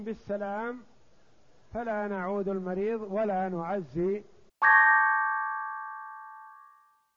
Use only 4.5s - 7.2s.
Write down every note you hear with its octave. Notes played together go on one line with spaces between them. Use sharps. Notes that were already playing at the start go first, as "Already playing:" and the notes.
A5 C#6 D6 G6 G#6 A#6